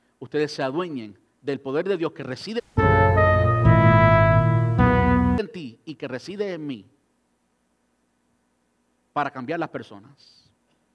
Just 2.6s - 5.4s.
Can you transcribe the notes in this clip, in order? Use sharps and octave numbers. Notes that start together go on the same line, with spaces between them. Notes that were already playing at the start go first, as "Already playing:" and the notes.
A#1 F#2 C#3 A4
A#2 D#5
G#1 E4
A#2
B1 E2 B3